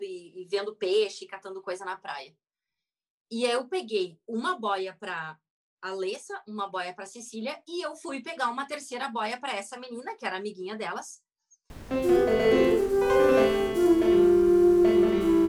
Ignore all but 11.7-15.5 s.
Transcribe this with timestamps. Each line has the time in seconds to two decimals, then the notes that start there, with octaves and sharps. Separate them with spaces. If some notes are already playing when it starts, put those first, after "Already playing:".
11.91 C4
12.03 F4
12.09 B3
12.15 G4
12.27 A3 A4
12.39 A3 A4
12.51 C4 F4
12.58 G4
12.64 F4
12.71 A4
12.77 G4
12.89 G4
13.01 B4
13.10 C5
13.19 D4
13.29 C4
13.37 A3
13.75 F4
13.86 E4
13.99 A3 F4
14.11 G3
14.85 A3
14.94 G3
15.03 A3
15.12 G3
15.21 E4